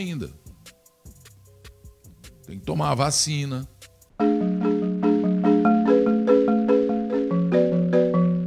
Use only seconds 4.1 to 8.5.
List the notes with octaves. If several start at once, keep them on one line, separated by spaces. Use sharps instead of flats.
A3 D4 G#4
F#3
A3 D4 G#4
F#3
A3 D4 G#4
F#3
A3 D4 G#4
A3
C#4 G#4 B4
A3
C#4 G#4 B4
A3
C#4 G#4 B4
A3
C#4 G#4 B4
F3
B3 F#4 B4 D5
F3
B3 F#4 B4 D5
F3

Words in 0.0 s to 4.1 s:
ainda. Tem que tomar a vacina,